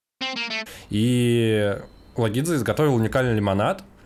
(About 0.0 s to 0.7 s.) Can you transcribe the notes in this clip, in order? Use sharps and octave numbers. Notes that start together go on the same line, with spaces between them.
C4
A#3
A3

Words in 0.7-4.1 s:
И Лагидзе изготовил уникальный лимонад,